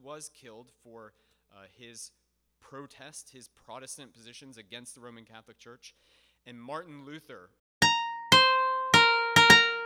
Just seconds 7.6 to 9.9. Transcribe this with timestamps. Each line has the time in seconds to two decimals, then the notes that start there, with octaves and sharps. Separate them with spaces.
7.82 A#5
8.32 C5
8.94 A#4
9.36 A#4
9.50 A#5